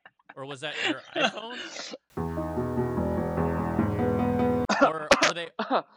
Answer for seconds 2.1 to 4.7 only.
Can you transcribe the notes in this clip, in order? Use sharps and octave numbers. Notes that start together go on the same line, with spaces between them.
E2
D#4
B2
B2
E1
E1
E2
E1
G#2
B3
B3
B3